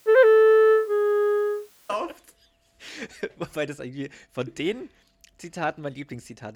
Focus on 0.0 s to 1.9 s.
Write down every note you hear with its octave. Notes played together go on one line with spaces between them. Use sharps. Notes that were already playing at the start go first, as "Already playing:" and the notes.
A4
C5
A4
G#4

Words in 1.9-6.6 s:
oft. Wobei das irgendwie von den Zitaten mein Lieblingszitat